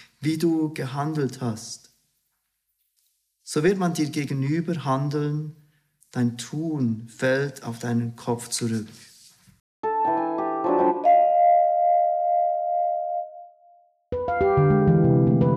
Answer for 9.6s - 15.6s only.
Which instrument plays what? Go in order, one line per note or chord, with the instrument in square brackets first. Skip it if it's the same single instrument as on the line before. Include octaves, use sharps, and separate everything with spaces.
[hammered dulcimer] A4
E3 G5
G#5
G4
F3 F#3 D4
D3 F3 G3 G5
[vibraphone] D#5 F5
[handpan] B4
F5
G4
D3
G#3
E3
C3
A3
B4